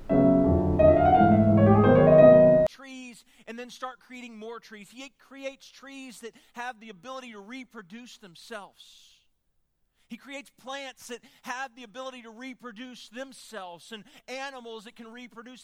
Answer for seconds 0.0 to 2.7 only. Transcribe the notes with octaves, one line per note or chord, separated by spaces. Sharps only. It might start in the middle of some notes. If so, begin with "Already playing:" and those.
C#3 F#3 B3 E5
F2 D3 F#3
F2 D3 F#3 D#5
E5
F5
F#5
G#2 E3 A3 F5
E5
G#2 E3 A3
C#5
G4
G#4
C3 D#3 F#3 B3 C5
C#5
D#5
C3 D#3 F#3 B3 D#5